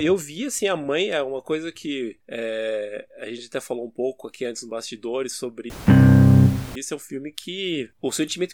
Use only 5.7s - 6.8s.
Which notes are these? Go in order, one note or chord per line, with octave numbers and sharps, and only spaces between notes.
G2 C3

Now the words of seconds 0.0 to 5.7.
eu vi, assim, a mãe é uma coisa que é, a gente até falou um pouco aqui antes nos bastidores sobre